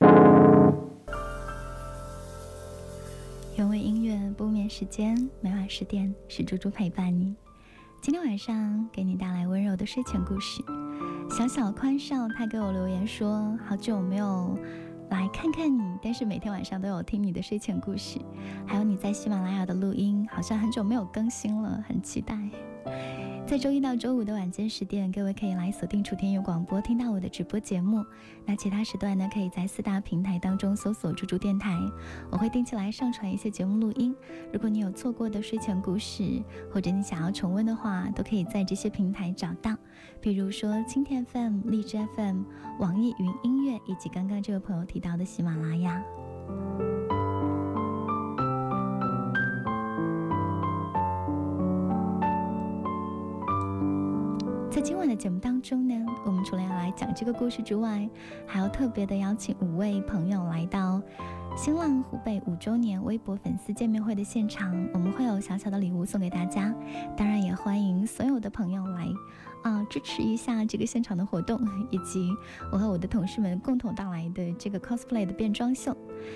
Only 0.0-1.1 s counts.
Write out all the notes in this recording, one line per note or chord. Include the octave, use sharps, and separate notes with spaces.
F2 G#2 D3 G#3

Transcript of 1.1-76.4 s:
原味音乐不眠时间，每晚十点是猪猪陪伴你。晚上给你带来温柔的睡前故事。小小宽少他给我留言说，好久没有来看看你，但是每天晚上都有听你的睡前故事，还有你在喜马拉雅的录音，好像很久没有更新了，很期待。在周一到周五的晚间十点，各位可以来锁定楚天佑广播，听到我的直播节目。那其他时段呢，可以在四大平台当中搜索“猪猪电台”，我会定期来上传一些节目录音。如果你有错过的睡前故事，或者你想要重温的话，都可以在这些平台找到，比如说蜻蜓 FM、荔枝 FM、网易云音乐，以及刚刚这位朋友提到的喜马拉雅。今晚的节目当中呢，我们除了要来讲这个故事之外，还要特别的邀请五位朋友来到新浪湖北五周年微博粉丝见面会的现场，我们会有小小的礼物送给大家，当然也欢迎所有的朋友来啊支持一下这个现场的活动，以及 我和我的同事们共同带来的这个 cosplay 的变装秀。